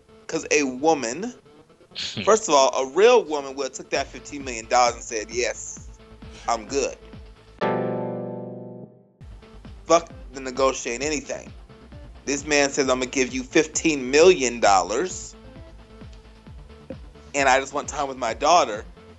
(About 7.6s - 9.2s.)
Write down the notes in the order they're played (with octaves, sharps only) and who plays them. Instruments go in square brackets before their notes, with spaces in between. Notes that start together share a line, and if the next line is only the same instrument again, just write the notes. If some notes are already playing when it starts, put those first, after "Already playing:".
[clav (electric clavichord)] B2 F3 G3 A4 D5